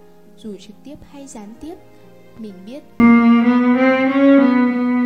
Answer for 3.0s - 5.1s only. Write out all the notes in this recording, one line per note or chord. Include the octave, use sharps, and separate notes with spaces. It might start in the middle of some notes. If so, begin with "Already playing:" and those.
Already playing: A#3
B3
C4
C#4
B3
B3